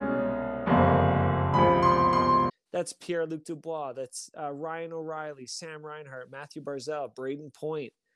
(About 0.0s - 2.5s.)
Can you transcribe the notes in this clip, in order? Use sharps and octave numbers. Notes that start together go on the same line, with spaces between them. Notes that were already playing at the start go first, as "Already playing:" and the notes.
Already playing: C2 B2 G#3 C#4
F#1 F2 D3 G3 A#3
C#2 C3 F3 G#3 B5
C6
C6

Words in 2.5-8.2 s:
that's Pierre Luc Dubois, that's uh, Ryan O'Reilly, Sam Reinhart, Matthew Barzal, Brayden Point.